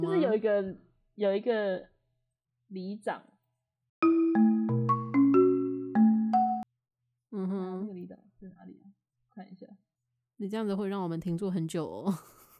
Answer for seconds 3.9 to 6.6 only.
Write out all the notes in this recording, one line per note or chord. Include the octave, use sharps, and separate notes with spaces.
E4
A3
B2
C#6
C#4
F#4
A3
F#5